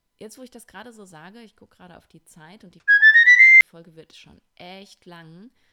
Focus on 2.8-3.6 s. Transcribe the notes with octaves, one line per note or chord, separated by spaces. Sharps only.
G#6
A6
A#6
B6
C7